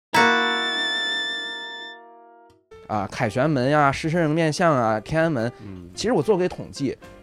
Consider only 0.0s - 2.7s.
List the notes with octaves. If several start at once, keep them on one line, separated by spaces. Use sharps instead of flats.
A#3 E4 F#4 A#5 A6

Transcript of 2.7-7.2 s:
啊，凯旋门呀，狮身人面像啊，天安门。嗯，其实我做过一统计，